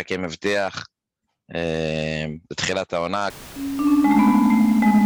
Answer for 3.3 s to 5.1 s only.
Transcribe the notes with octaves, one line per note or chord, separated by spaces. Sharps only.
C#4
D4
C#4
G#3
A3
B3
A3
G#3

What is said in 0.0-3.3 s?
יקים הבטיח, בתחילת העונה,